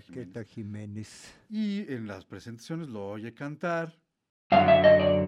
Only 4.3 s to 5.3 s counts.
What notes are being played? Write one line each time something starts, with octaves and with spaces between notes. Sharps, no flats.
F#2 D3 F#3 F5
E5
D#5
D5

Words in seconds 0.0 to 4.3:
Jiménez. Queta Jiménez. Y en las presentaciones lo oye cantar,